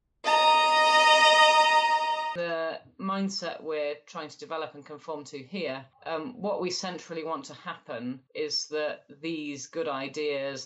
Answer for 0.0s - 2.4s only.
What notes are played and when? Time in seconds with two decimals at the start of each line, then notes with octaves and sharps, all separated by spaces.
0.25 D#5 A#5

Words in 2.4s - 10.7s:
the mindset we're trying to develop and conform to here, um, what we centrally want to happen is that these good ideas